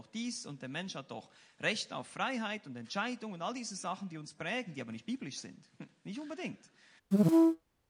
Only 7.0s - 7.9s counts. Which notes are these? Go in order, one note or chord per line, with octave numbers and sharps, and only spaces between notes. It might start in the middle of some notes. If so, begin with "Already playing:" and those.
G3
G#3
E3
E4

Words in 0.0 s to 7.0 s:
doch dies und der Mensch hat doch Recht auf Freiheit und Entscheidung und all diese Sachen, die uns prägen, die aber nicht biblisch sind. Nicht unbedingt.